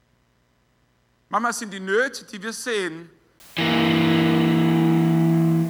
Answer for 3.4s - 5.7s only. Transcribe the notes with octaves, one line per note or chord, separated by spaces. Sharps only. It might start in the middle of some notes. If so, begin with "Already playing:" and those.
E3 A#3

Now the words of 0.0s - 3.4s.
Manchmal sind die Nöte, die wir sehen,